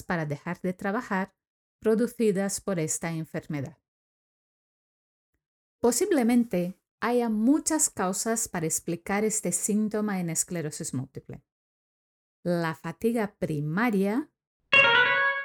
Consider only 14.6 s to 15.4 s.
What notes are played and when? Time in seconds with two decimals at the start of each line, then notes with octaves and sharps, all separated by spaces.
14.73 C#5
14.84 A#4
14.95 B4
15.05 C#5